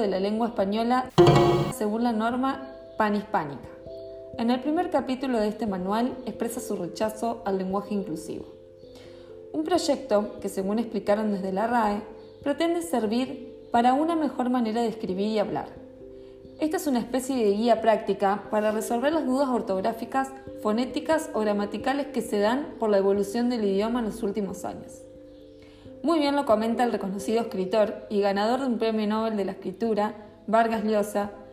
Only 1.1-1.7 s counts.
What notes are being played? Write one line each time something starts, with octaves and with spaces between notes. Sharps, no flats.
F3
C#3
C#4